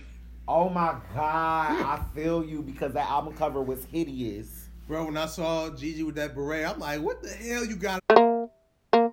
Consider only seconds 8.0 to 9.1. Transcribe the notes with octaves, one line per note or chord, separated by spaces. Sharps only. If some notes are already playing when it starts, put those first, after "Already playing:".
A3
A#3
A#3